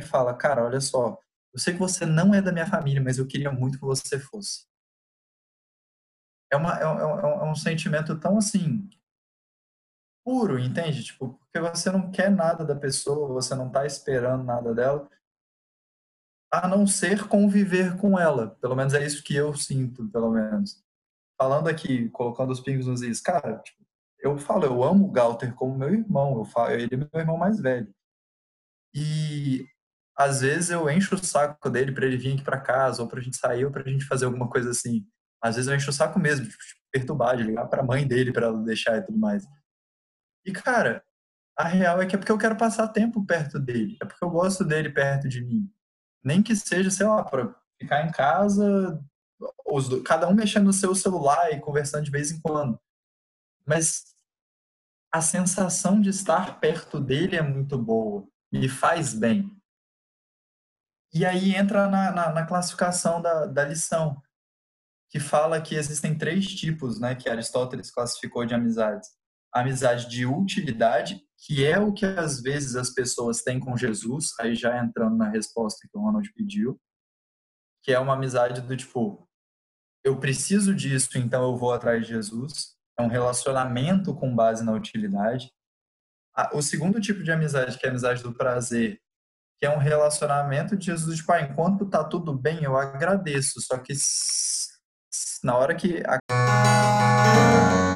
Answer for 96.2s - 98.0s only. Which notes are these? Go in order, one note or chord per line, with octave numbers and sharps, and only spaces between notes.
B2
G#3
G#3 E4
G#3
B2
G#3
A3
F#2 A#3
F#2
F#2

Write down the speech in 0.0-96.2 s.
e fala: Cara, olha só, eu sei que você não é da minha família, mas eu queria muito que você fosse. É, uma, é, é, é um sentimento tão assim, puro, entende? Tipo, porque você não quer nada da pessoa, você não está esperando nada dela, a não ser conviver com ela. Pelo menos é isso que eu sinto, pelo menos. Falando aqui, colocando os pingos nos is, cara, tipo, eu falo, eu amo o Galter como meu irmão, eu falo, ele é meu irmão mais velho. E às vezes eu encho o saco dele para ele vir aqui para casa, ou pra gente sair, ou pra gente fazer alguma coisa assim. Às vezes eu encho o saco mesmo, tipo, perturbar, de ligar pra mãe dele para ela deixar e tudo mais. E cara, a real é que é porque eu quero passar tempo perto dele, é porque eu gosto dele perto de mim nem que seja, sei lá, para ficar em casa, os, cada um mexendo no seu celular e conversando de vez em quando. Mas a sensação de estar perto dele é muito boa, me faz bem. E aí entra na, na, na classificação da, da lição, que fala que existem três tipos né, que Aristóteles classificou de amizades. A amizade de utilidade, que é o que às vezes as pessoas têm com Jesus, aí já entrando na resposta que o Ronald pediu, que é uma amizade do tipo, eu preciso disso, então eu vou atrás de Jesus. É um relacionamento com base na utilidade. O segundo tipo de amizade, que é a amizade do prazer, que é um relacionamento de Jesus, tipo, ah, enquanto tá tudo bem, eu agradeço, só que na hora que a